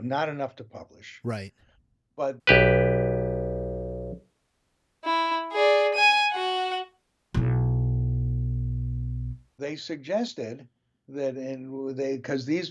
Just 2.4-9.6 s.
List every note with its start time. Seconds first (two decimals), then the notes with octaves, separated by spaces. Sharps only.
2.47 B1 G4 B4
5.04 E4
5.53 G#4 D5
5.94 G#5 D#7
6.32 F#4 F#5
7.34 B1 E4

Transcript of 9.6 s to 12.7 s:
they suggested that in they because these